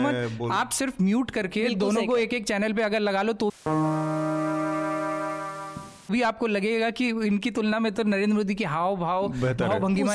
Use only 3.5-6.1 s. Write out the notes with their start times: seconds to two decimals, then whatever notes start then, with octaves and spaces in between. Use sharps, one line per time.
3.66 D#3
3.83 G3 D#4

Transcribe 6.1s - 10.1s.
भी आपको लगेगा कि इनकी तुलना में तो नरेंद्र मोदी की हाव भाव। भाव भंगिमा